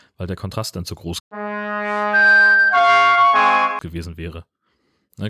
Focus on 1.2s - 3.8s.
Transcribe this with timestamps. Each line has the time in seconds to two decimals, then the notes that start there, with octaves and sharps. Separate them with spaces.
1.33 G#3
2.13 G6
2.73 F5 C#6
3.34 G#3 C4 G#5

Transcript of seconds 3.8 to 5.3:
gewesen wäre. Ne,